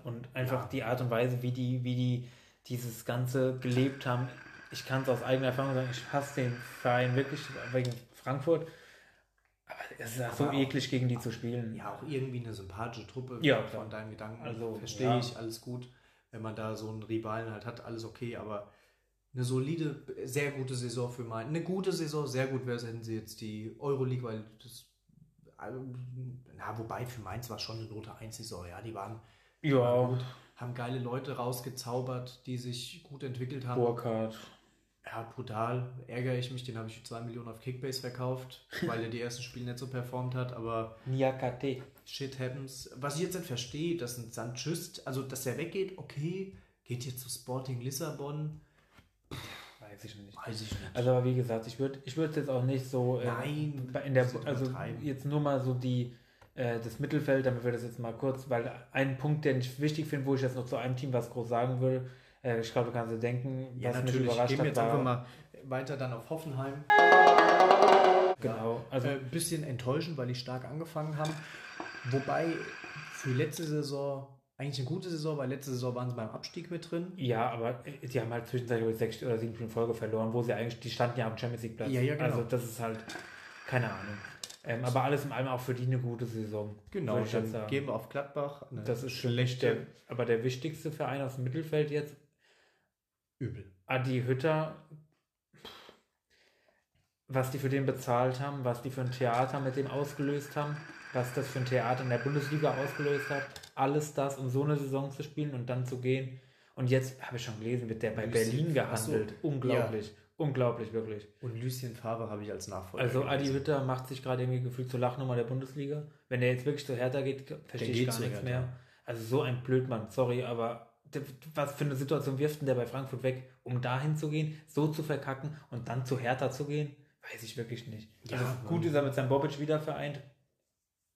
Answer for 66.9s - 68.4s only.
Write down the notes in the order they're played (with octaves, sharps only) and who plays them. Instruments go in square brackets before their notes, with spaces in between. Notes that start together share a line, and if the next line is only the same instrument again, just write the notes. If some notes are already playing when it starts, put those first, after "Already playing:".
Already playing: [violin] G#4
[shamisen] F3
F#3
F3
E3
F3
F#3
G3
G#3
F#3
G3
F#3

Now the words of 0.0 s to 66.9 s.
und einfach ja. die Art und Weise, wie die, wie die dieses Ganze gelebt haben, ich kann es aus eigener Erfahrung sagen, ich hasse den Verein wirklich wegen Frankfurt. Aber es ist so eklig, gegen die zu spielen. Ja, auch irgendwie eine sympathische Truppe Ja, von deinen Gedanken. Also, verstehe ja. ich, alles gut. Wenn man da so einen Rivalen halt hat, alles okay, aber eine solide, sehr gute Saison für Mainz. Eine gute Saison, sehr gut wäre es, hätten sie jetzt die Euroleague, weil das. ähm, Na, wobei für Mainz war schon eine Note 1 Saison, ja. Die waren, Ja, waren gut, haben geile Leute rausgezaubert, die sich gut entwickelt haben. Burkhardt. Ja, brutal. Ärgere ich mich, den habe ich für 2 Millionen auf Kickbase verkauft, weil er die ersten Spiele nicht so performt hat, aber. Niakate. Shit happens. Was ich jetzt nicht verstehe, dass ein Sanchist, also dass er weggeht, okay, geht jetzt zu Sporting Lissabon, Weiß ich nicht. weiß ich nicht. Also aber wie gesagt, ich würde ich würde jetzt auch nicht so äh, Nein, in der also jetzt nur mal so die äh, das Mittelfeld, damit wir das jetzt mal kurz, weil ein Punkt, den ich wichtig finde, wo ich jetzt noch zu einem Team was groß sagen will, ich glaube, du kannst dir denken, ja, was mich natürlich. überrascht Gehen wir hat, jetzt war, einfach mal weiter dann auf Hoffenheim.